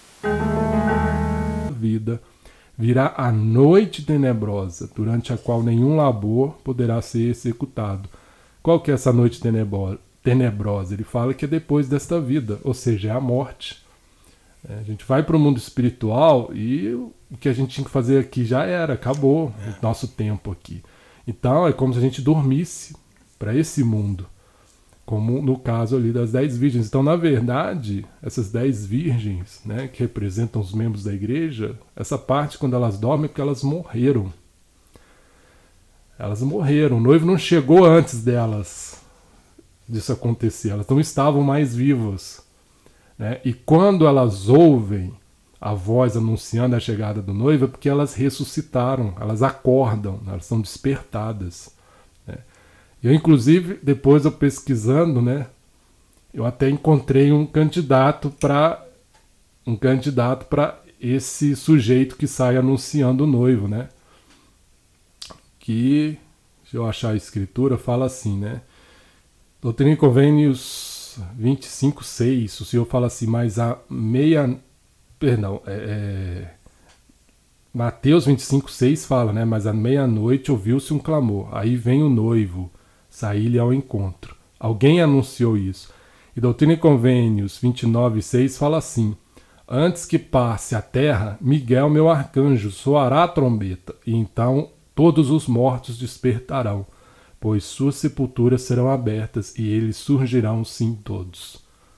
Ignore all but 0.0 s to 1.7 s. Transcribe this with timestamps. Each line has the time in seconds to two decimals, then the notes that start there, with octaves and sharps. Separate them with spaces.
0.23 D#2 D#3 G3 G#3 G#4
0.40 A3 A4
0.56 A3 A4
0.73 G#3 G#4
0.88 D#2 D#3 G3 A3 A4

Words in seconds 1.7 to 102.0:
vida, virá a noite tenebrosa, durante a qual nenhum labor poderá ser executado. Qual que é essa noite tenebrosa? Ele fala que é depois desta vida, ou seja, é a morte. É, a gente vai para o mundo espiritual e o que a gente tinha que fazer aqui já era, acabou é. o nosso tempo aqui. Então é como se a gente dormisse para esse mundo como no caso ali das dez virgens. Então, na verdade, essas dez virgens, né, que representam os membros da igreja, essa parte quando elas dormem é porque elas morreram. Elas morreram. O noivo não chegou antes delas disso acontecer. Elas não estavam mais vivas. Né? E quando elas ouvem a voz anunciando a chegada do noivo, é porque elas ressuscitaram, elas acordam, elas são despertadas. Eu, inclusive, depois eu pesquisando, né, eu até encontrei um candidato para um candidato para esse sujeito que sai anunciando o noivo, né? Que, se eu achar a escritura, fala assim, né? Doutrina e Convênios 25, 6, o senhor fala assim, mas a meia. Perdão, é, é, Mateus 25, 6 fala, né? Mas à meia-noite ouviu-se um clamor. Aí vem o noivo sair-lhe ao encontro. Alguém anunciou isso. E Doutrina e Convênios 29, 6 fala assim: Antes que passe a terra, Miguel, meu arcanjo, soará a trombeta, e então todos os mortos despertarão, pois suas sepulturas serão abertas e eles surgirão sim todos.